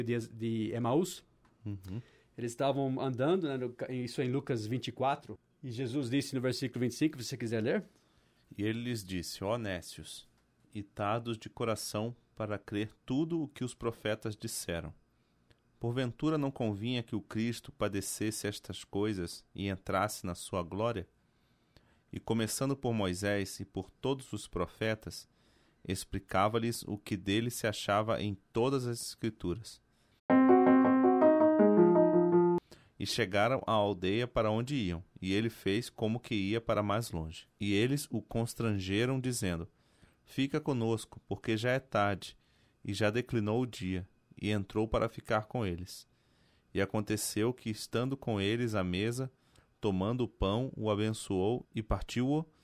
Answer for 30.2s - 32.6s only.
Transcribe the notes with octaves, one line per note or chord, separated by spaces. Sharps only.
C4
F#4
C4
C4
F#4
D#4
D#4
G#3
F3
D#4
F3
F3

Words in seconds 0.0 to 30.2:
de, de Emaús? Uhum. Eles estavam andando, né, isso é em Lucas 24, e Jesus disse no versículo 25, se você quiser ler. E ele lhes disse: Nécios, itados de coração para crer tudo o que os profetas disseram. Porventura não convinha que o Cristo padecesse estas coisas e entrasse na sua glória? E começando por Moisés e por todos os profetas, explicava-lhes o que dele se achava em todas as Escrituras.